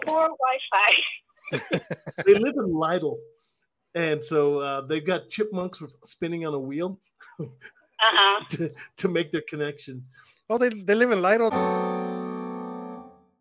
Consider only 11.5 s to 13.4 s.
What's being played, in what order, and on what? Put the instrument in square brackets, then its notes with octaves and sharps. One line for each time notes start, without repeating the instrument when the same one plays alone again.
[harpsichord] F#3 A3 B3 C4 D4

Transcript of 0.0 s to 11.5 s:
poor Wi-Fi. they live in Lytle, and so uh, they've got chipmunks spinning on a wheel Uh-huh. to to make their connection. Oh, they, they live in Lytle.